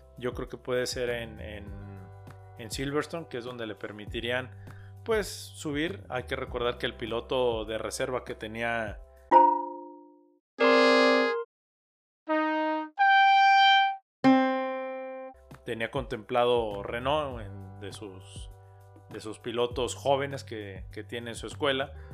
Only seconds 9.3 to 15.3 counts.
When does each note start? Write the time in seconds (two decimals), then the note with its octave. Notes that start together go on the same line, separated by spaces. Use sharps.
9.31 D4 F4 C5 A#5
10.61 C4 G#4 A#4 D5 C6
12.29 D#4
12.99 G5
14.24 C4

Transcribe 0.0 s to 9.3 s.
yo creo que puede ser en, Silverstone, que es donde le permitirían pues subir, hay que recordar que el piloto de reserva que tenía